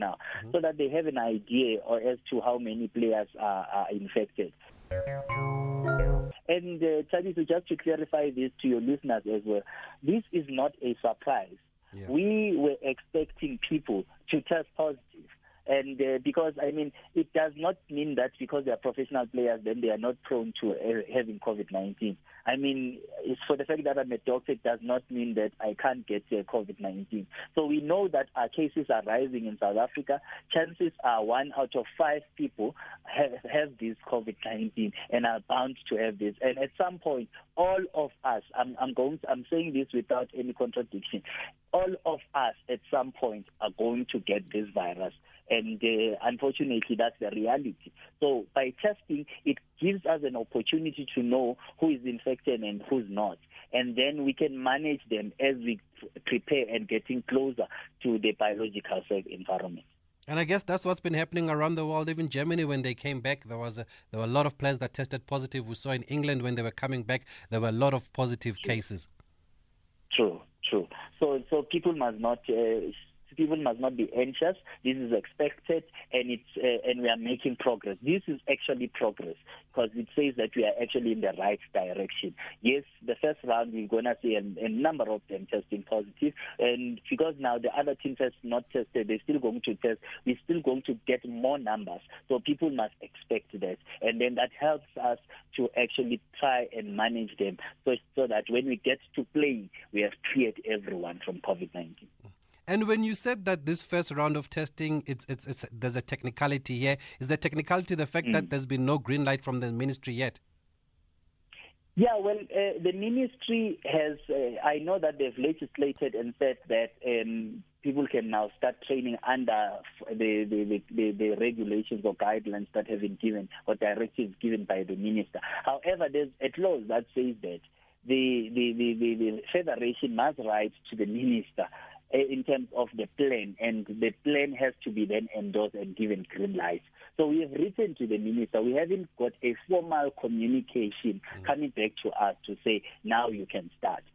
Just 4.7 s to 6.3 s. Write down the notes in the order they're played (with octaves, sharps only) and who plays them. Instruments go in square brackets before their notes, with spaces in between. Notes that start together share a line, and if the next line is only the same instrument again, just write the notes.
[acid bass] F#2 [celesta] C#5
[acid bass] C#3
[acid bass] A#2 [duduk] C#3 [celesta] C6 C#7
[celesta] F4 E5 F6
[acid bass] E1 [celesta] B4 C5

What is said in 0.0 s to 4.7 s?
now, mm-hmm. so that they have an idea or as to how many players are, are infected.